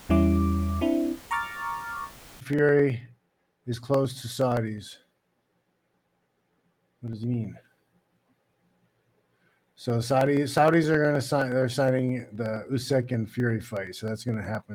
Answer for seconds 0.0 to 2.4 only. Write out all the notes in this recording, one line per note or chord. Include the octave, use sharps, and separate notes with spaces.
E2 G3 C#4 E4 D6
C4 D4 E4
A#5 C#6 D6 F6 A6